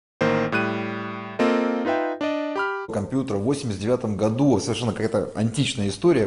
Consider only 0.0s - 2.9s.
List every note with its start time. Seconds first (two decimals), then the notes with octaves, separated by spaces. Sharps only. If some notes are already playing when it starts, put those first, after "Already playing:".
0.21 A1 D#3 A#3 C5
0.52 A2 G3 F#6 D#7
1.39 A#3 C4 F4 A4 D#5
1.85 D#4 F4 B4 E5 G5
2.21 D4 D5 D#5
2.56 G4 B5 F6